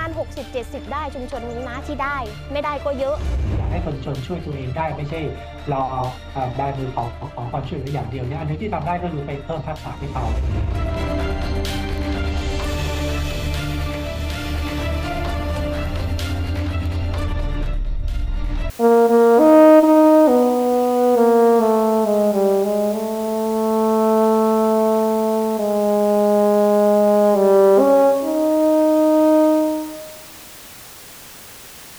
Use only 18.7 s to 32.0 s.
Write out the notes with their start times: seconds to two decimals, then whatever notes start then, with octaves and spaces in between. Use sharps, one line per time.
18.80 A#3
19.09 A#3
19.39 D#4
19.83 D#4
20.28 B3
21.16 A#3
21.61 A3
22.05 G#3
22.34 G3
22.64 G#3
22.94 A3
25.59 G#3
27.36 G3
27.80 C#4
28.25 D#4